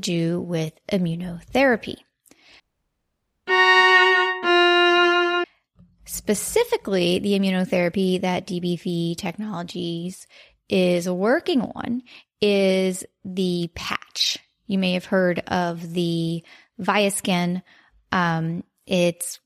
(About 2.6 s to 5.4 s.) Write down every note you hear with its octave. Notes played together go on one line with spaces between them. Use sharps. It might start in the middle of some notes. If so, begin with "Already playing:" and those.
F#4 A#5
F4